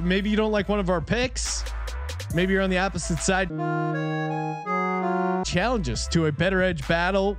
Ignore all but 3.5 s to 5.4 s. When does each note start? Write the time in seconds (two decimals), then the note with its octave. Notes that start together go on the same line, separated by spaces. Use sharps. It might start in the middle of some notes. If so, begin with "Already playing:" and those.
Already playing: D#3
3.58 F4
3.94 C#5
4.30 G#5
4.65 F#3 G#4
5.02 F4